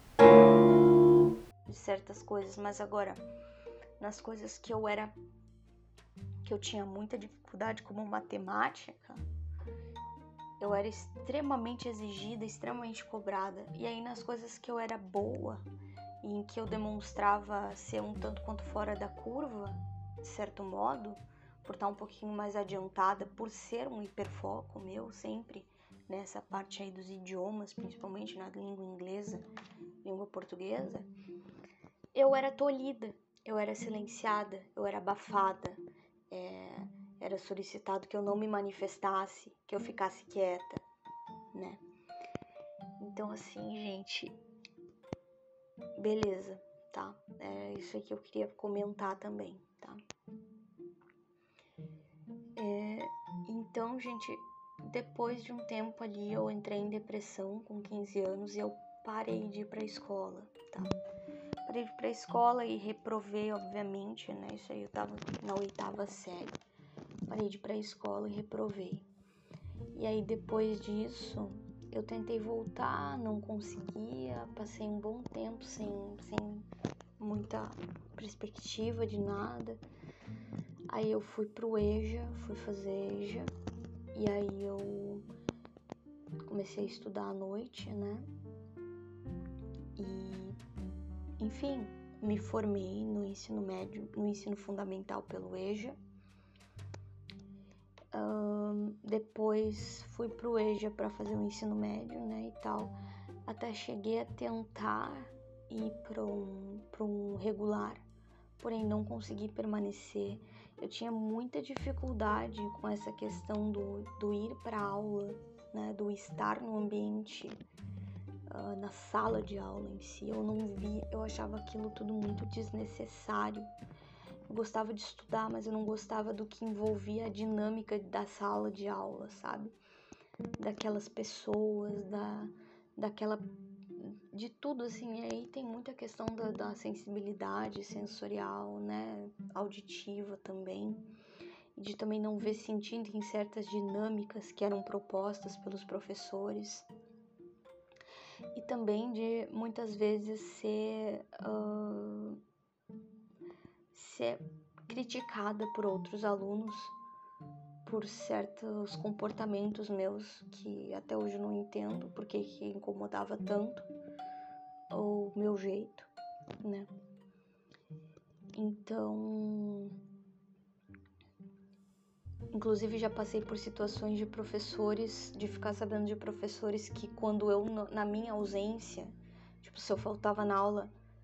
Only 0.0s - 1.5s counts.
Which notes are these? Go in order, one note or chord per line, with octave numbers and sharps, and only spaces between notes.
D2 E4 F4 A#4 C#5 G#5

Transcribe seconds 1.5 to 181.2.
de certas coisas, mas agora nas coisas que eu era que eu tinha muita dificuldade como matemática, eu era extremamente exigida, extremamente cobrada. E aí nas coisas que eu era boa em que eu demonstrava ser um tanto quanto fora da curva, de certo modo, por estar um pouquinho mais adiantada, por ser um hiperfoco meu sempre nessa parte aí dos idiomas, principalmente na língua inglesa, língua portuguesa, eu era tolhida eu era silenciada, eu era abafada, é, era solicitado que eu não me manifestasse, que eu ficasse quieta, né? Então, assim, gente, beleza, tá? É isso que eu queria comentar também, tá? É, então, gente, depois de um tempo ali, eu entrei em depressão com 15 anos e eu parei de ir pra escola, tá? parei para a escola e reprovei, obviamente, né? Isso aí eu tava na oitava série. Parei de ir para a escola e reprovei. E aí depois disso, eu tentei voltar, não conseguia, passei um bom tempo sem, sem muita perspectiva de nada. Aí eu fui pro EJA, fui fazer EJA, e aí eu comecei a estudar à noite, né? E enfim, me formei no ensino médio, no ensino fundamental pelo EJA. Depois fui pro EJA para fazer o ensino médio, né, e tal. Até cheguei a tentar ir para um, um regular, porém não consegui permanecer. Eu tinha muita dificuldade com essa questão do, do ir para aula, né, do estar no ambiente uh, na sala de aula em si. Eu não vi, eu achava aquilo tudo muito desnecessário. Gostava de estudar, mas eu não gostava do que envolvia a dinâmica da sala de aula, sabe? Daquelas pessoas, da, daquela. de tudo assim. E aí tem muita questão da, da sensibilidade sensorial, né? Auditiva também de também não ver sentido em certas dinâmicas que eram propostas pelos professores e também de muitas vezes ser, uh, ser criticada por outros alunos por certos comportamentos meus que até hoje não entendo porque que incomodava tanto o meu jeito, né? Então, Inclusive já passei por situações de professores, de ficar sabendo de professores que quando eu na minha ausência, tipo se eu faltava na aula,